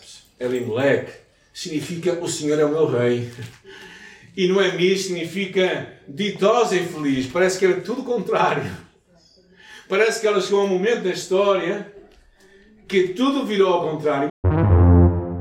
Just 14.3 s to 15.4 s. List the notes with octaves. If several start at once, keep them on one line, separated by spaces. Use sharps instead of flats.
F#2
D#3
E3
G#2
F2